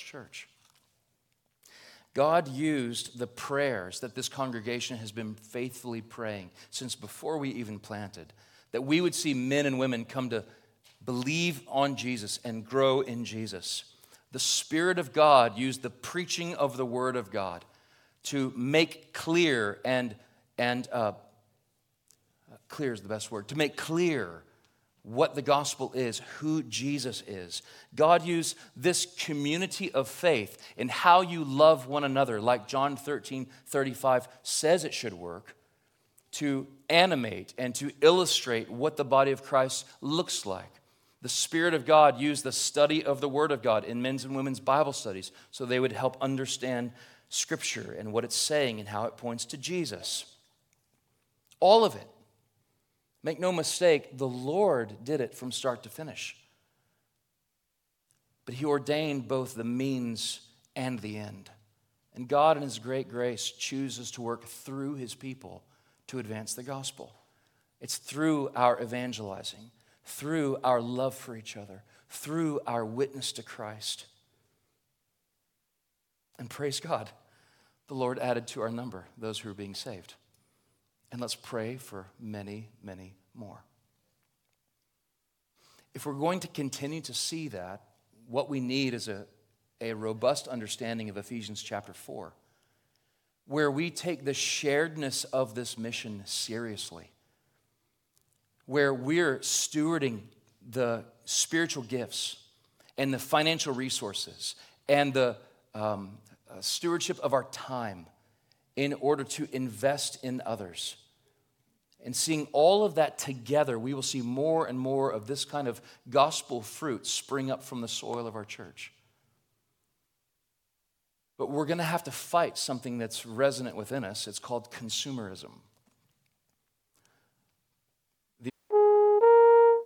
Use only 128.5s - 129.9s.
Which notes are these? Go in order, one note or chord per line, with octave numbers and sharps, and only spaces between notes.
G#4
A#4